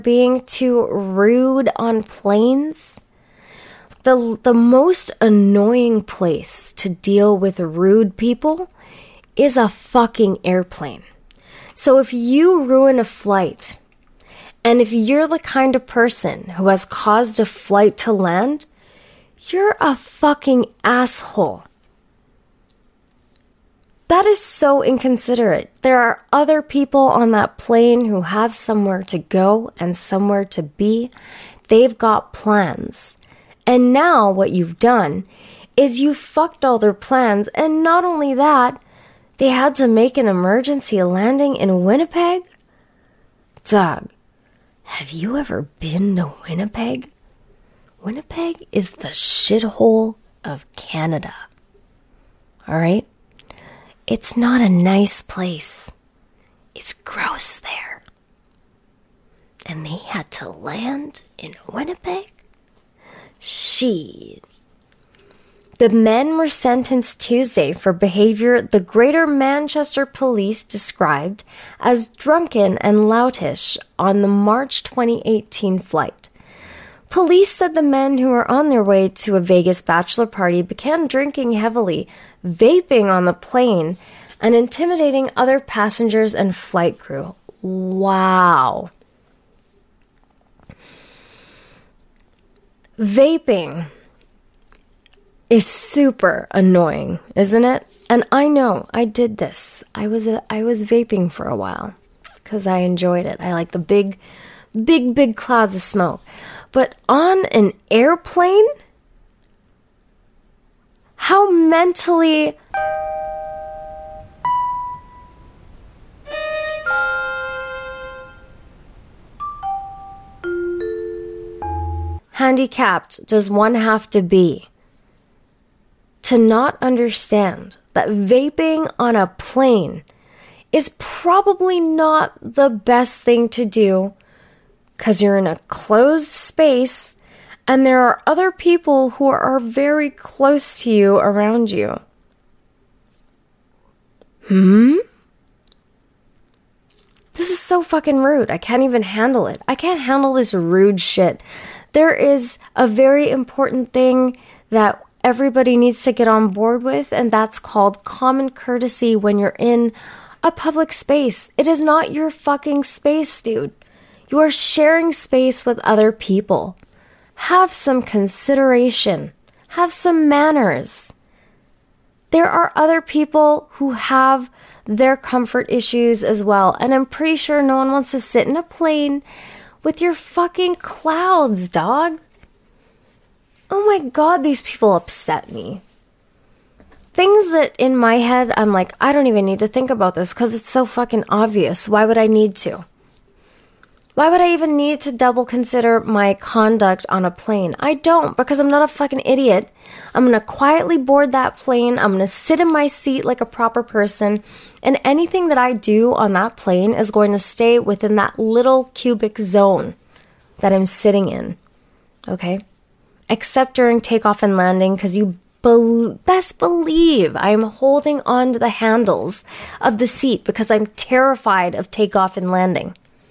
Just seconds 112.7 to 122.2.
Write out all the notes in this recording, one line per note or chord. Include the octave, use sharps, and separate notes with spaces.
D#5 G5
B5
D5 D#5
C5 G#5 F6
D6
G5
F4
A4
E2